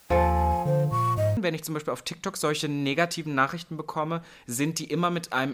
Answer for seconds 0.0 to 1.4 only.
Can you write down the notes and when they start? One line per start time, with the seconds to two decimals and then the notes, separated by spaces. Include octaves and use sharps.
0.10 D#2 F3 A4 G#5
0.65 D3 C5
0.91 A#2 C#6
1.17 G#2 D#5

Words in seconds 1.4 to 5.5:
Mhm. Wenn ich zum Beispiel auf TikTok solche negativen Nachrichten bekomme, sind die immer mit einem